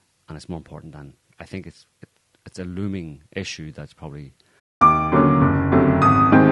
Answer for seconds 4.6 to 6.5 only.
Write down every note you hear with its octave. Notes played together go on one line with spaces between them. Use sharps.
D#2 D6
D3 F#3 A#3 C#4
F#1
F2 D3 F#3 A3
G#1 D#6
D#3 G#3 C4